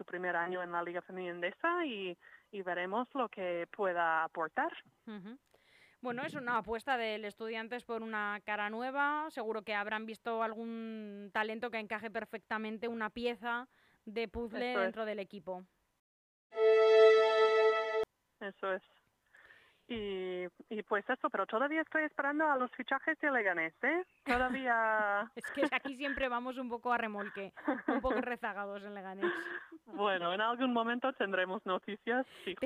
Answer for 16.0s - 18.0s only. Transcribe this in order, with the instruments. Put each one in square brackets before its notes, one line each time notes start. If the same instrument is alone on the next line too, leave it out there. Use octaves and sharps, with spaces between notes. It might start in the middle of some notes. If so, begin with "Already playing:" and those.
[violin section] A4 E5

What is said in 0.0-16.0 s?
primer año en la Liga Femenina y, y veremos lo que pueda aportar. Bueno, es una apuesta del Estudiantes por una cara nueva. Seguro que habrán visto algún talento que encaje perfectamente una pieza de puzzle es. dentro del equipo.